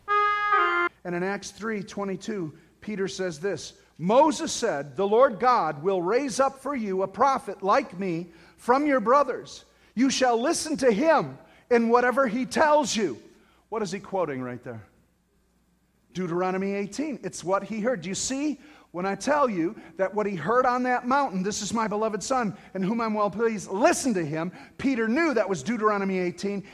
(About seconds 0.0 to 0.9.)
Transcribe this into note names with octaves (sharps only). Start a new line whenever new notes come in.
G#4
G4
F4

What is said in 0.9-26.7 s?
And in Acts 3 22, Peter says this Moses said, The Lord God will raise up for you a prophet like me from your brothers. You shall listen to him in whatever he tells you. What is he quoting right there? Deuteronomy 18. It's what he heard. Do you see when I tell you that what he heard on that mountain, this is my beloved son, in whom I'm well pleased, listen to him, Peter knew that was Deuteronomy 18.